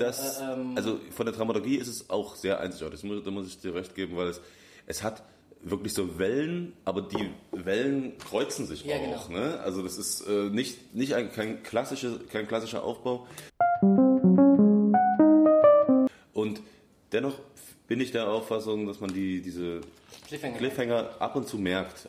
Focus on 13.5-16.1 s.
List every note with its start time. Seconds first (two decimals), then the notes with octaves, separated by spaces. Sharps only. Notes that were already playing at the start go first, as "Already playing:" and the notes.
13.61 F5
13.83 G3
13.98 C4
14.24 F#3
14.38 C#4
14.59 G#3
14.94 F#5
15.19 D#4
15.46 D#5
15.64 D5
15.89 C4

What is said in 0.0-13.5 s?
Das, äh, ähm, also von der Dramaturgie ist es auch sehr einzigartig. Das muss, da muss ich dir recht geben, weil es, es hat wirklich so Wellen, aber die Wellen kreuzen sich Ja, auch. genau. Ne? Also das ist äh, nicht, nicht ein, kein, klassische, kein klassischer Aufbau.